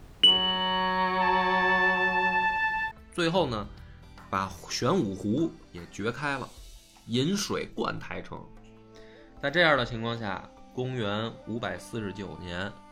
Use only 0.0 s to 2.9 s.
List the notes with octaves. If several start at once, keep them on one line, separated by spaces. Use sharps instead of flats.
F#3 F#7
A5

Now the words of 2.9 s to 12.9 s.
最后呢，把玄武湖也掘开了。引水灌台城。在这样的情况下，公元五百四十九年